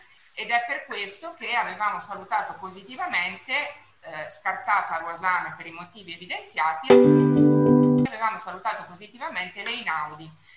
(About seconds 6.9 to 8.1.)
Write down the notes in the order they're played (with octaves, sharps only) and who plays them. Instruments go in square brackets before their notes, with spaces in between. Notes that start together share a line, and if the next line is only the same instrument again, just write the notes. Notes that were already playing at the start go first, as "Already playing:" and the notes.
Already playing: [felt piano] B3 G4 B4
D3
D3
B3